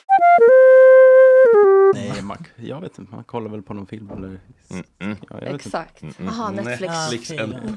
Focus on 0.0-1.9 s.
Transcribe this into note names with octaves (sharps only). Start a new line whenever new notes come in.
G5
F5
A#4
C5
A#4
G#4
G4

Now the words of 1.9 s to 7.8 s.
Nej, man, jag vet inte, man kollar väl på någon film eller... Mm, mm. Ja. Exakt. Jaha, Netflix. Netflix Ja, en film.